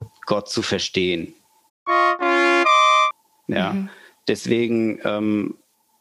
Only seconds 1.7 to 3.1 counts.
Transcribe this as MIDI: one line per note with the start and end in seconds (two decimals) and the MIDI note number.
1.87 2.11 65
1.87 2.11 75
1.87 2.11 85
2.20 2.62 61
2.20 2.62 65
2.64 3.06 75
2.64 3.06 84
2.64 3.06 86